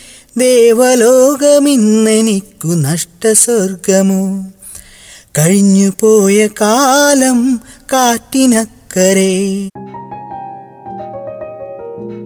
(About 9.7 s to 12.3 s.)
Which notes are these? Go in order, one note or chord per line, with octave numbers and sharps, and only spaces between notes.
C3 G3 G#5
A#5
G#5
G5
A#2 G3 G5
D#5
C#5
D#5
D#5
C#5
A#4
A#2 F3 G#3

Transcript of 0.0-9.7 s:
ദേവലോകമിന്നെനിക്കു നഷ്ടസ്വർഗമോ കഴിഞ്ഞു പോയ കാലം കാറ്റിനക്കരെ